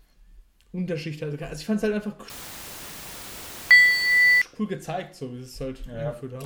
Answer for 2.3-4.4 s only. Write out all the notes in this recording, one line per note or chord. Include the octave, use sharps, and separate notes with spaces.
B6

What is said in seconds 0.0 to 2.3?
Unterschicht hast. Also ich fand es halt einfach